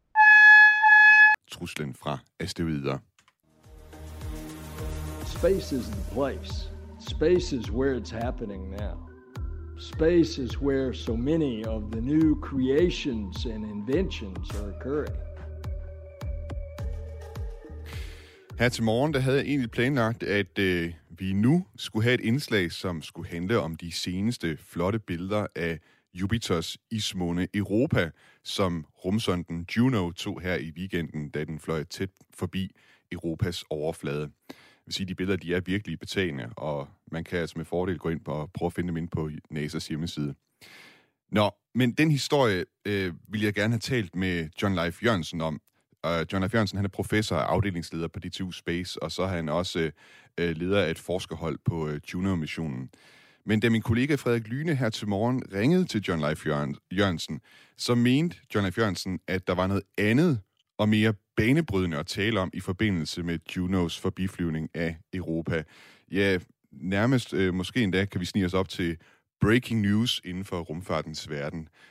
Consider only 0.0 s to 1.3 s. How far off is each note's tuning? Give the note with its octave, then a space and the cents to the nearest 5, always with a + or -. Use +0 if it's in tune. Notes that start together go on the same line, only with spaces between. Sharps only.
G#5 +40
G#5 +40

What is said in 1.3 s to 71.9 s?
truslen fra asteroider. Space is the place. Space is where it's happening now. Space is where so many of the new creations and inventions are occurring. Her til morgen, der havde jeg egentlig planlagt, at øh, vi nu skulle have et indslag, som skulle handle om de seneste flotte billeder af Jupiters ismåne Europa, som rumsonden Juno tog her i weekenden, da den fløj tæt forbi Europas overflade. Jeg vil sige, at de billeder de er virkelig betagende, og man kan altså med fordel gå ind på og prøve at finde dem ind på NASA's hjemmeside. Nå, men den historie øh, vil jeg gerne have talt med John Leif Jørgensen om, og John F. Jørgensen, han er professor og afdelingsleder på DTU Space, og så er han også øh, øh, leder af et forskerhold på øh, Juno-missionen. Men da min kollega Frederik Lyne her til morgen ringede til John Leif Jørgensen, så mente John F. Jørgensen, at der var noget andet og mere banebrydende at tale om i forbindelse med Junos forbiflyvning af Europa. Ja, nærmest øh, måske endda kan vi snige os op til breaking news inden for rumfartens verden.